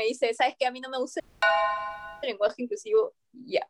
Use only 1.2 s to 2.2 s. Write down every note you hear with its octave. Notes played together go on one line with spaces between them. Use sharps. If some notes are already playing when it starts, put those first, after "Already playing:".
E5 G#5 C6 F#6